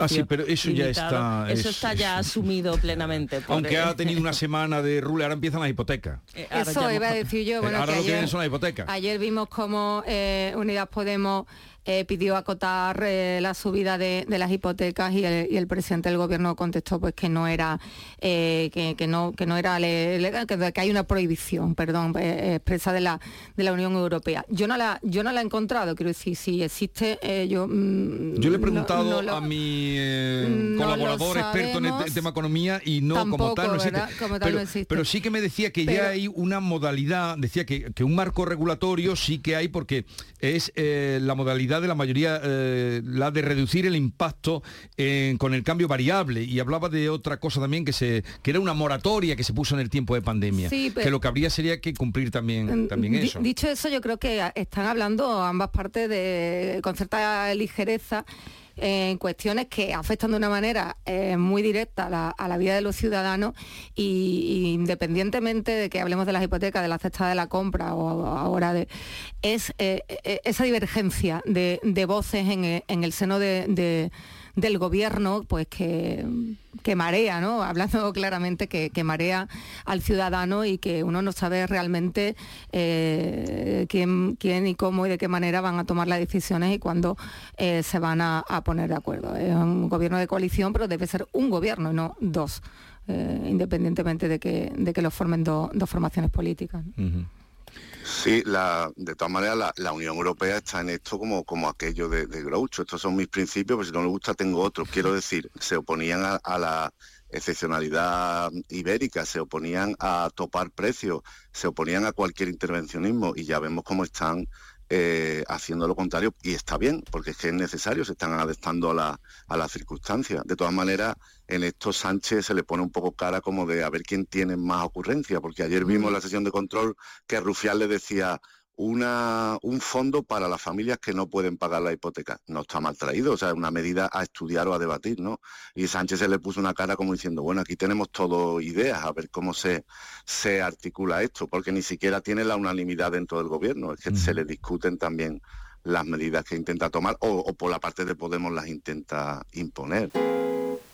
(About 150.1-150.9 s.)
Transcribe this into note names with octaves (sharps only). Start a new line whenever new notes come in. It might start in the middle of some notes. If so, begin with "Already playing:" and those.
F3 A#3 C4 G#4 A#4 B4